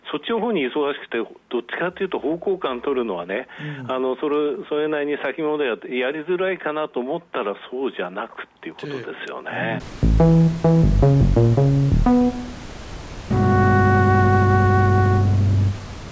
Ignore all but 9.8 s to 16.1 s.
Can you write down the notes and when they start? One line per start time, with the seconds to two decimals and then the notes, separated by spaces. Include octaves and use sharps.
10.03 A1
10.20 E3
10.64 E3
10.83 G1
11.03 C#3
11.21 F#1
11.36 A#2
11.57 C#3
11.92 D#1
12.06 B3
13.31 G2 B2 G#3 F#4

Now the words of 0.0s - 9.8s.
そっちの方に忙しくて、どっちかというと方向感取るのはね、うん、あのそれそれなりに先物でややりづらいかなと思ったら、そうじゃなくっていうことですよね。